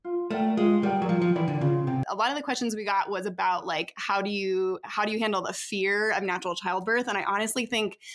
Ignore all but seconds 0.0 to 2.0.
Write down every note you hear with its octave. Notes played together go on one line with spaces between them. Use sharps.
F4
A3 A#4 D5 G5
G#3 F4
G3 A#4 D5 G5
F#3
F3 F4
F3
E3 A#4 D5 G5
D3
C#3 F4
C3 G5